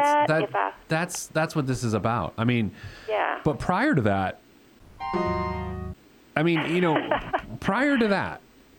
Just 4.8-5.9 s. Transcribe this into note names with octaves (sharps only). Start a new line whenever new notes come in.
G5 A#5 C6
F3 G3 F#4 D#5
D#2 G#2 F#3